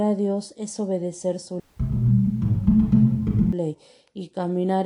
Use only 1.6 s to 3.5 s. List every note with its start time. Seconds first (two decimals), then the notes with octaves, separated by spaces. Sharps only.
1.79 C3
1.92 B2
2.06 G3
2.26 B2
2.42 G#2
2.55 F#3
2.67 A3
2.79 D3
2.92 C3
3.11 F2
3.27 G#1
3.39 F3